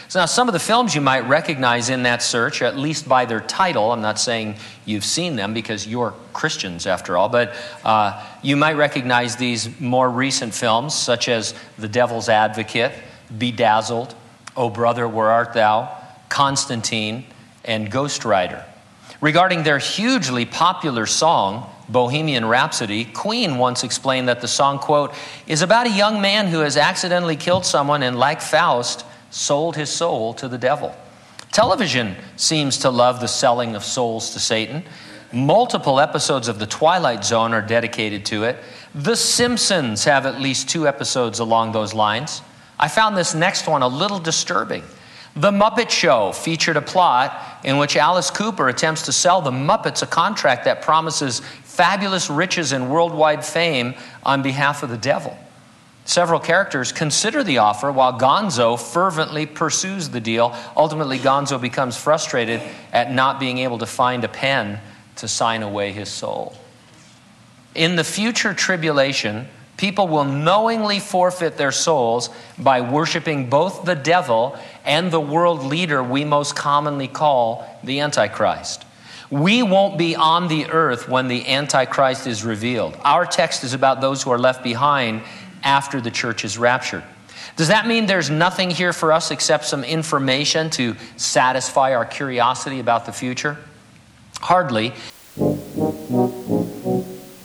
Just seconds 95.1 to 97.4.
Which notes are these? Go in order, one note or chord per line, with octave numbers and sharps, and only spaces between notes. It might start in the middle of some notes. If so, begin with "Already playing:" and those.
G1 G2 D3 F3 G#3
A1 G2 D#3
B2 G3 B3 D#4 F#4
A#1 G#2 F3 G#3 C#4
C#2 B2 F#3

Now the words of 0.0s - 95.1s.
So now, some of the films you might recognize in that search, at least by their title, I'm not saying you've seen them because you're Christians after all, but uh, you might recognize these more recent films, such as The Devil's Advocate, Bedazzled, Oh Brother, Where Art Thou, Constantine, and Ghost Rider. Regarding their hugely popular song, Bohemian Rhapsody, Queen once explained that the song, quote, is about a young man who has accidentally killed someone and, like Faust, sold his soul to the devil. Television seems to love the selling of souls to Satan. Multiple episodes of The Twilight Zone are dedicated to it. The Simpsons have at least two episodes along those lines. I found this next one a little disturbing. The Muppet Show featured a plot in which Alice Cooper attempts to sell the Muppets a contract that promises fabulous riches and worldwide fame on behalf of the devil. Several characters consider the offer while Gonzo fervently pursues the deal. Ultimately, Gonzo becomes frustrated at not being able to find a pen to sign away his soul. In the future tribulation, People will knowingly forfeit their souls by worshiping both the devil and the world leader we most commonly call the Antichrist. We won't be on the earth when the Antichrist is revealed. Our text is about those who are left behind after the church is raptured. Does that mean there's nothing here for us except some information to satisfy our curiosity about the future? Hardly,